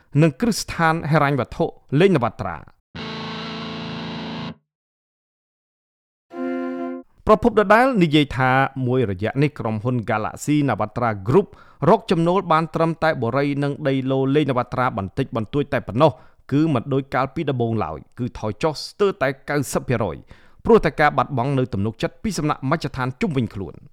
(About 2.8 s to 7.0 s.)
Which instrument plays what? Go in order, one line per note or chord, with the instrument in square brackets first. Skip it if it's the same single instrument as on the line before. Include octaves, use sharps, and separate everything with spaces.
[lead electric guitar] E2 A3
[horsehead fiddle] C4 F4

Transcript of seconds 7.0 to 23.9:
ប្រពន្ធដដែលនិយាយថា មួយរយៈនេះក្រុមហ៊ុន Galaxy Navatra Group រកចំណូលបានត្រឹមតែបរិយនិងដីឡូលេងនវត្រាបន្តិចបន្តួចតែប៉ុណ្ណោះគឺមិនដូចកាលពីដំបូងឡើយគឺថយចុះស្ទើរតែ 90%ព្រោះតែការបាត់បង់នៅទំនុកចិត្តពីសំណាក់មជ្ឈដ្ឋានជុំវិញខ្លួន